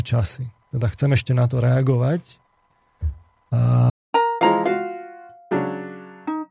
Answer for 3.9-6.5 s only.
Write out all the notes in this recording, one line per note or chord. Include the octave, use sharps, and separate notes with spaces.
A#4 A#5
E3 F3 G#3 F5 A#5
F4 F#4 F5
C#3 F#3 D4
D#4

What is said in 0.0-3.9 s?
časy. Teda chcem ešte na to reagovať. A,